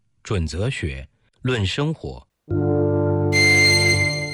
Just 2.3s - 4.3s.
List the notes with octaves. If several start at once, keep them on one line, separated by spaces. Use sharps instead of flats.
G2 D3 F4
C7